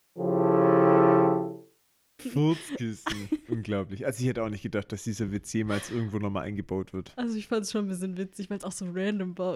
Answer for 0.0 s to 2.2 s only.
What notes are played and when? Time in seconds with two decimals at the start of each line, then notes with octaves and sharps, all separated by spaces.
0.18 C#3 F3 E4 G4 A4